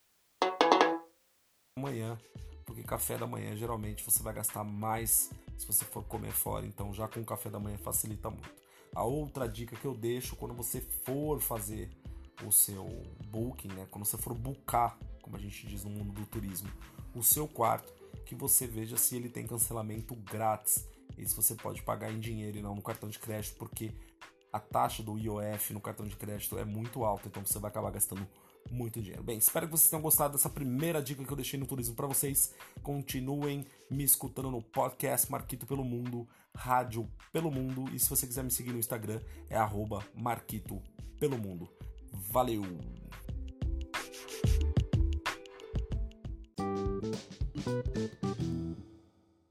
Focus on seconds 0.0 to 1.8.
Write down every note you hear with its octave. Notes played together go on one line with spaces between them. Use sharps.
F#3
E3
F#3
E3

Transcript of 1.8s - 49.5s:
manhã, porque café da manhã geralmente você vai gastar mais se você for comer fora, então já com o café da manhã facilita muito. A outra dica que eu deixo quando você for fazer o seu booking, né, quando você for buscar, como a gente diz no mundo do turismo, o seu quarto, que você veja se ele tem cancelamento grátis. Esse você pode pagar em dinheiro e não no cartão de crédito, porque a taxa do IOF no cartão de crédito é muito alta, então você vai acabar gastando muito dinheiro. Bem, espero que vocês tenham gostado dessa primeira dica que eu deixei no turismo para vocês. Continuem me escutando no podcast Marquito pelo Mundo, Rádio pelo Mundo. E se você quiser me seguir no Instagram, é Marquito pelo Mundo. Valeu!